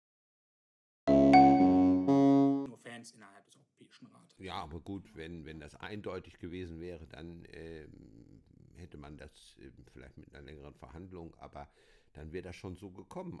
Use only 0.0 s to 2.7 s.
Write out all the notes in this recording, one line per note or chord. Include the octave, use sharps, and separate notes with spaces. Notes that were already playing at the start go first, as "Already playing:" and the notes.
C#2 E5
F#5
F#2
C#3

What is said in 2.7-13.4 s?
nur Fans innerhalb des Europäischen Rates. Ja, aber gut, wenn, wenn das eindeutig gewesen wäre, dann äh, hätte man das äh, vielleicht mit einer längeren Verhandlung, aber dann wäre das schon so gekommen.